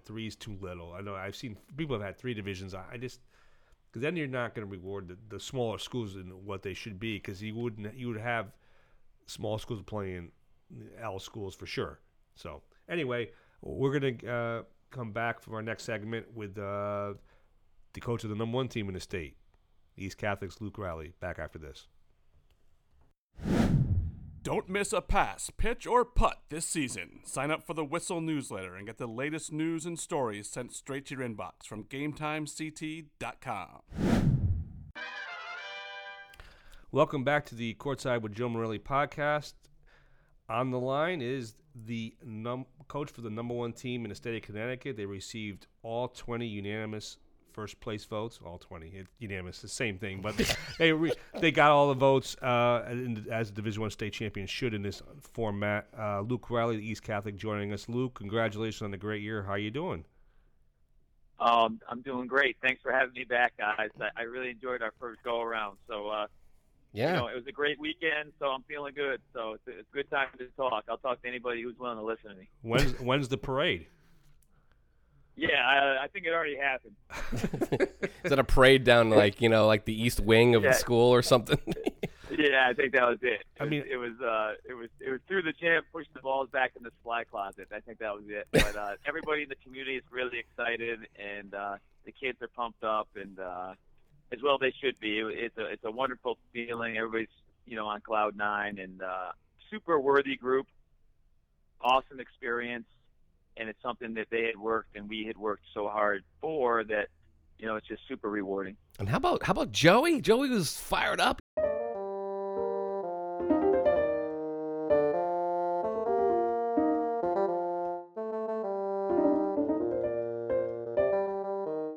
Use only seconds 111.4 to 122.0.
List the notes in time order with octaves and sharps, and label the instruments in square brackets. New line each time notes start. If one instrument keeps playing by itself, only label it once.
[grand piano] D#5
[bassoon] A3 [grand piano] D5
[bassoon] A#3
G3
[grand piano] A#4
[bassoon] F3
[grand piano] F4
D#4
G4
C5
D5
[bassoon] F3
[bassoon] D#3 [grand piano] D5
[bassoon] D3 [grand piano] D5
[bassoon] F3
[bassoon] A3 [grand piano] C5
[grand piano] A#4
[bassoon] A#3 [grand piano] G4
[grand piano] G4
F4
D#4
[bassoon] F3 [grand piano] F4
[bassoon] G3
F3
A3
A3
A3
G3
[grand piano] F4
D#4
D4
D#4
[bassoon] A2 [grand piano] D4
[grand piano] D#4
[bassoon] A#2 [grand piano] F4
[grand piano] C5
D5
C5
[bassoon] A#2
[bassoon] C3 [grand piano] D5
[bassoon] G3
G3
G3
D#3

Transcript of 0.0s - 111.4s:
Three's too little. I know I've seen people have had three divisions. I, I just because then you're not going to reward the, the smaller schools in what they should be because you wouldn't you would have small schools playing L schools for sure. So anyway, we're gonna uh, come back from our next segment with uh, the coach of the number one team in the state, East Catholics Luke Riley. Back after this. Don't miss a pass, pitch, or putt this season. Sign up for the Whistle newsletter and get the latest news and stories sent straight to your inbox from GameTimeCT.com. Welcome back to the Courtside with Joe Morelli podcast. On the line is the num- coach for the number one team in the state of Connecticut. They received all 20 unanimous first place votes. All 20 it, unanimous, the same thing, but they re- they got all the votes uh, in, as the Division One state champion should in this format. Uh, Luke Riley, the East Catholic, joining us. Luke, congratulations on the great year. How are you doing? Um, I'm doing great. Thanks for having me back, guys. I, I really enjoyed our first go around. So, uh, Yeah. you know, it was a great weekend. So I'm feeling good. So it's a, it's a good time to talk. I'll talk to anybody who's willing to listen to me. When's when's the parade? Yeah, I, I think it already happened. Is that a parade down like you know like the east wing of Yeah. the school or something? Yeah, I think that was it. I mean- it was uh, it was it was through the gym, pushing the balls back in the supply closet. I think that was it. But uh, everybody in the community is really excited, and uh, the kids are pumped up, and uh, as well they should be. It's a it's a wonderful feeling. Everybody's you know on cloud nine, and uh, super worthy group, awesome experience, and it's something that they had worked and we had worked so hard for that. You know, it's just super rewarding. And how about how about Joey? Joey was fired up.